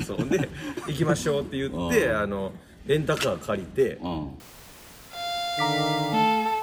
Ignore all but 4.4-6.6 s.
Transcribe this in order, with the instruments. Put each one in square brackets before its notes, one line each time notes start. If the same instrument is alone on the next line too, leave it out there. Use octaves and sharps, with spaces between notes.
[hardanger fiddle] F5
[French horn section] D3 D#3 [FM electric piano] A#5 D6 B6
[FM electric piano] A3 [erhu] A4